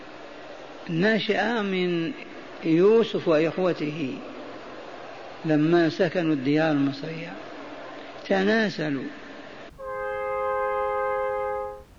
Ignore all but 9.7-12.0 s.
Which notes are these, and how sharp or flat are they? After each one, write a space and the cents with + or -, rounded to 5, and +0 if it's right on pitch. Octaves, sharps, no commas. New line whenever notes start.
G#4 +0 C5 +0